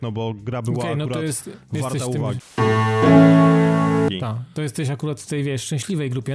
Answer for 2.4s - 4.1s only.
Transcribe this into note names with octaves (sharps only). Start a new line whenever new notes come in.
A2
E3 A3 C#4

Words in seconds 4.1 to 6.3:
Tym, ta, to jesteś akurat w tej, wiesz, szczęśliwej grupie.